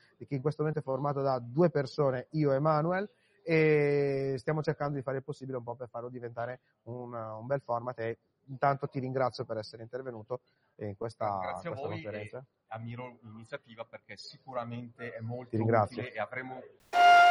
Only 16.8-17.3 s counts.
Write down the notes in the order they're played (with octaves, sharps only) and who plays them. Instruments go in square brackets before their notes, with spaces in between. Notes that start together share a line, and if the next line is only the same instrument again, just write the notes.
[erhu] F5